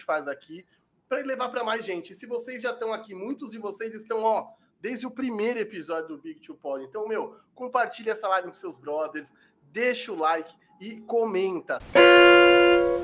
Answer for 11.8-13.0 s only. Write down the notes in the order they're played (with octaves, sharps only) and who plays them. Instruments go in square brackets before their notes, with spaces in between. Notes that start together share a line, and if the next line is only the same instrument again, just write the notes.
[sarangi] F4 [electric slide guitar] B4 C#5